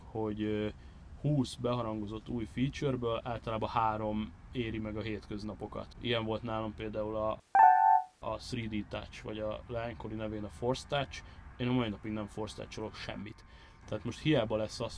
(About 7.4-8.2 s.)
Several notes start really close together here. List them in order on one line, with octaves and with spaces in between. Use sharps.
G5 A5 F#5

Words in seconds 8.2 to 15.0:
a 3D Touch, vagy a leánykori nevén a Force Touch. Én a mai napig nem touch semmit. Tehát most hiába lesz az,